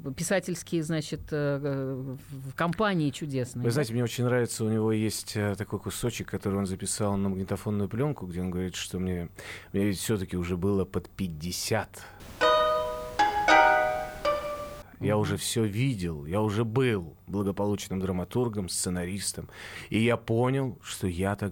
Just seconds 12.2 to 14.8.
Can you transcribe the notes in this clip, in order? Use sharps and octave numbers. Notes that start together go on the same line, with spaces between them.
B4 D#5
G#4
G4 A#4 D#5 F#5
D5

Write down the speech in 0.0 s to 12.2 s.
писательские, значит, э, э, компании чудесные. Вы знаете, мне очень нравится, у него есть э, такой кусочек, который он записал на магнитофонную пленку, где он говорит, что мне, мне ведь все-таки уже было под 50.